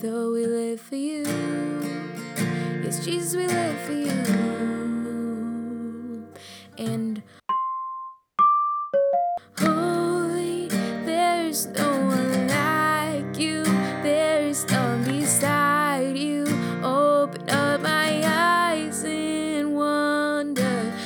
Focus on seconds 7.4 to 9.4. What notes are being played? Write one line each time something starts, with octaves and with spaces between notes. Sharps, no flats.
C6
D6
C#5
F5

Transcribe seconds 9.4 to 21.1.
holy, there is no one like you. There is none beside you. Open up my eyes in wonder.